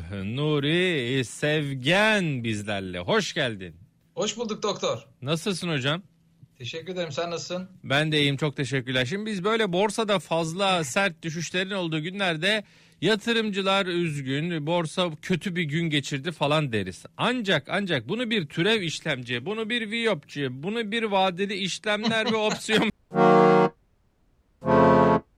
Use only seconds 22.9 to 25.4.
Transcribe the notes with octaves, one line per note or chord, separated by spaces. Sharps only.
D#3 F#3 A#3
F2 C#3 F3 A3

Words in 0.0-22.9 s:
Nuri Sevgen bizlerle. Hoş geldin. Hoş bulduk doktor. Nasılsın hocam? Teşekkür ederim. Sen nasılsın? Ben de iyiyim çok teşekkürler. Şimdi biz böyle borsada fazla sert düşüşlerin olduğu günlerde yatırımcılar üzgün, borsa kötü bir gün geçirdi falan deriz. Ancak ancak bunu bir türev işlemci, bunu bir viyopçu, bunu bir vadeli işlemler ve opsiyon